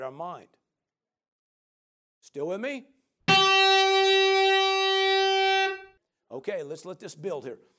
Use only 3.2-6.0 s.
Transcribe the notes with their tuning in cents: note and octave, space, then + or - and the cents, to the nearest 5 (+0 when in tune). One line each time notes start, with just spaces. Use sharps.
G4 -25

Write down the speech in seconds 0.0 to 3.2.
our mind. Still with me?